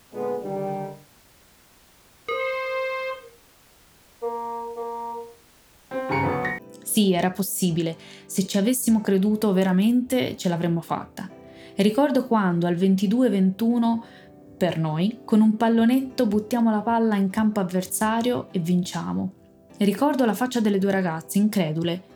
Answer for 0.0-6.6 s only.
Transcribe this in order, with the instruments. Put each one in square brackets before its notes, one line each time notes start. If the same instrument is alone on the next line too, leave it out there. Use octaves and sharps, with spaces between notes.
[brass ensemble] A#2 D3 G#3 B3
D3 D#3 G3
[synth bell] A#4 [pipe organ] C5
[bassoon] A#3
A#3
[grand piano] C4
G2 C#3 G#5 A#5 C#7
D2 F#3 B3
A#6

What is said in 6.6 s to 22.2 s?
Sì, era possibile, se ci avessimo creduto veramente ce l'avremmo fatta. E ricordo quando al 22-21 per noi, con un pallonetto buttiamo la palla in campo avversario e vinciamo. E ricordo la faccia delle due ragazze, incredule.